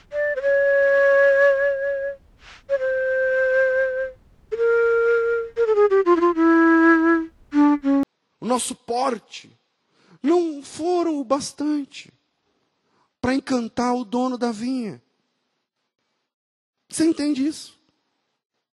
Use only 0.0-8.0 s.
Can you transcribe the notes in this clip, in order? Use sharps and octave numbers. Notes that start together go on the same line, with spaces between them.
D5
C5
C#5
C#5
C5
A4
A#4
A#4
A4
G#4
G4
F4
E4
F4
E4
D4
C#4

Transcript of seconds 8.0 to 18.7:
o nosso porte, não foram o bastante para encantar o dono da vinha. Você entende isso?